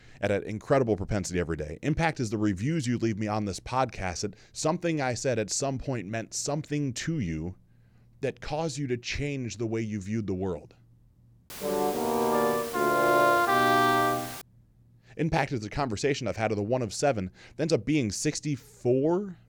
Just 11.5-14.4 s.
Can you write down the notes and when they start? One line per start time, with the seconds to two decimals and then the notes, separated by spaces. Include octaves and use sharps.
11.61 G2 D3 F#3
11.92 D#2 B2 A#3
12.32 D5
12.74 D2 A#2 F4
13.47 B2 D#4 G4 F5